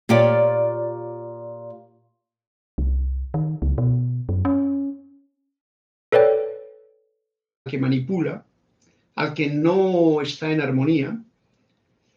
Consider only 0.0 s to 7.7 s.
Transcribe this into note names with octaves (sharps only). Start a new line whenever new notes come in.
A#2 F4 G4 C#5 D5
C2
D#3
C#2
B2
F#2
C#4
A4 B4 C#5 D5 G5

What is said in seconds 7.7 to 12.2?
que manipula, al que no está en armonía,